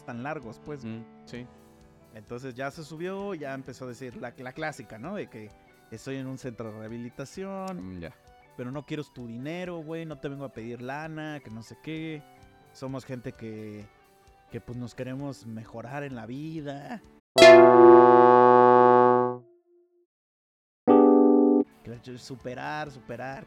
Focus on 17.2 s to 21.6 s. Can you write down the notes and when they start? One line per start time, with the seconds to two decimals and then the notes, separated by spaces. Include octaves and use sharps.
17.38 B2 F4 E5
20.88 B3 D4 G4 G#4